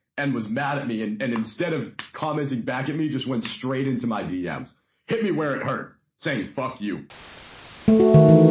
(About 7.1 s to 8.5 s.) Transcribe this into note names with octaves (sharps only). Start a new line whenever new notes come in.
A3
F#4
D#3
E3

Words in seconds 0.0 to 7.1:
and was mad at me and, and instead of commenting back at me, just went straight into my DMs. Hit me where it hurt, saying fuck you.